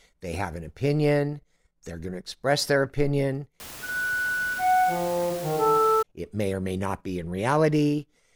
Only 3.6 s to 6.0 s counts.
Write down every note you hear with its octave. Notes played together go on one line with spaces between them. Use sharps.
F#6
F#5
F3
D#3
A4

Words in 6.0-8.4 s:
It may or may not be in reality.